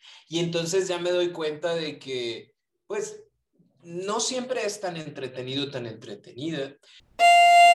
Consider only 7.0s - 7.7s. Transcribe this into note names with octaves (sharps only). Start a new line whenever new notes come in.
F5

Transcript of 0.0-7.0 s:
Y entonces ya me doy cuenta de que, pues, no siempre es tan entretenido, tan entretenida.